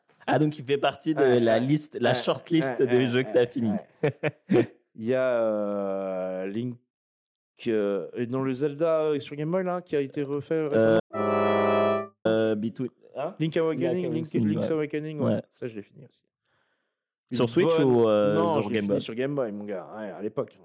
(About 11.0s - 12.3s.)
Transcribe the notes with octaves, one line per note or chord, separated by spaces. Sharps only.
G#2 F#3 E4 G4 D5 E5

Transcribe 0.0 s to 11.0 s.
Ah donc il fait partie de Ouais, la ouais, liste, la ouais, shortlist ouais, des ouais, jeux que ouais, t'as fini. Il y a euh, Link euh, et dans le Zelda sur Game Boy là qui a été refait récemment.